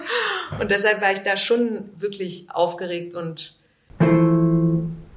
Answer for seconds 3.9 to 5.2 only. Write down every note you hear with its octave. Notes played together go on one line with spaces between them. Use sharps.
E3 F3 A3 E4 C5